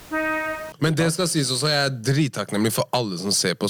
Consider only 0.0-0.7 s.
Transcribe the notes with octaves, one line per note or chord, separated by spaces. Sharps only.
D#4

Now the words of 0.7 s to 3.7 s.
Men det skal sies også, jeg er drittakknemlig for alle som ser på.